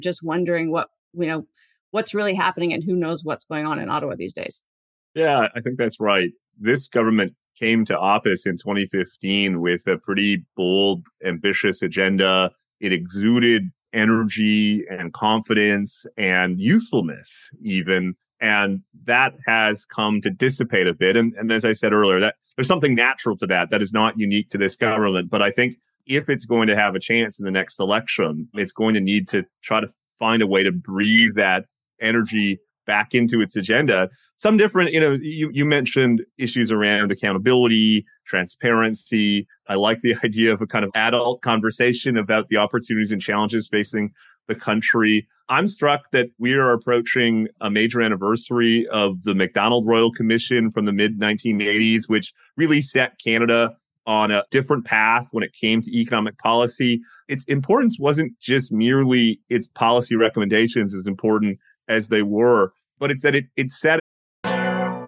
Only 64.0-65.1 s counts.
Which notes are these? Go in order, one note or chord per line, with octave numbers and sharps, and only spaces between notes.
B2 F#3 A3 C5 D5 F#5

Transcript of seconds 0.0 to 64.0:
just wondering what you know what's really happening and who knows what's going on in Ottawa these days. Yeah, I think that's right. This government came to office in 2015 with a pretty bold, ambitious agenda. It exuded energy and confidence and youthfulness, even. And that has come to dissipate a bit. And, and as I said earlier, that there's something natural to that that is not unique to this government. But I think if it's going to have a chance in the next election, it's going to need to try to find a way to breathe that energy back into its agenda. Some different, you know, you, you mentioned issues around accountability, transparency. I like the idea of a kind of adult conversation about the opportunities and challenges facing the country. I'm struck that we are approaching a major anniversary of the Macdonald Royal Commission from the mid 1980s, which really set Canada on a different path when it came to economic policy. Its importance wasn't just merely its policy recommendations as important as they were, but it's that it, it set